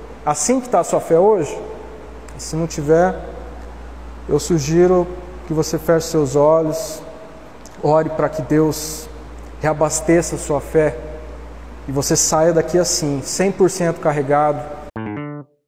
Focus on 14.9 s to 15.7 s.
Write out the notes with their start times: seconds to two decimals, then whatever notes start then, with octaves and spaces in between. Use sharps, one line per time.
14.96 A2
15.06 G#2
15.17 D3